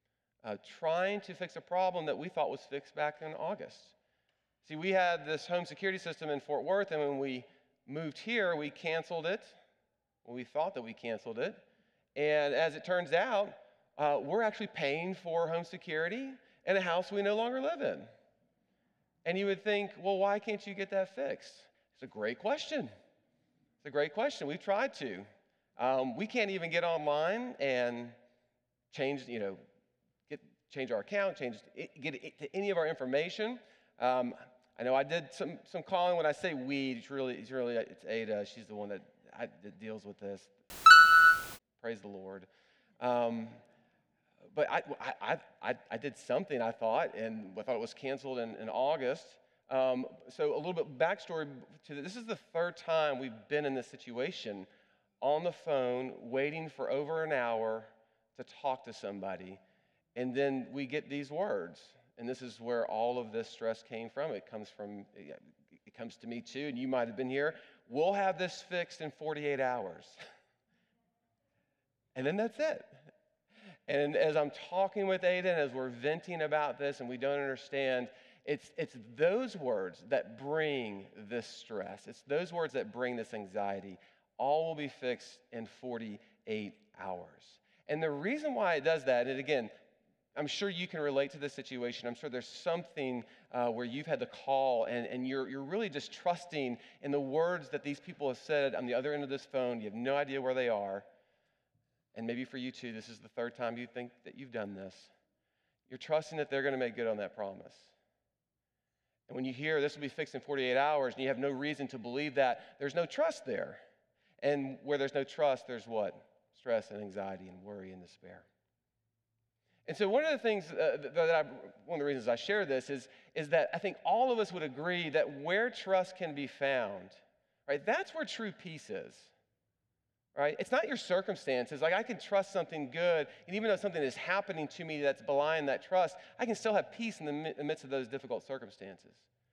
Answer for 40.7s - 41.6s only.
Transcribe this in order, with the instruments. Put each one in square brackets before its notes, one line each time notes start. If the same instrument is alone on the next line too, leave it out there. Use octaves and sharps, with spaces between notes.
[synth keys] E6 F#6